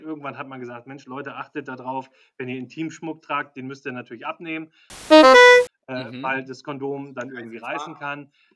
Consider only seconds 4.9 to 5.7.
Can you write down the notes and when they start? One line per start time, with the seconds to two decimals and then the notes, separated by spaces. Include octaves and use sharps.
5.12 D#4
5.23 C4
5.34 B4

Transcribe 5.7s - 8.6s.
äh, mhm. weil das Kondom dann irgendwie reißen kann.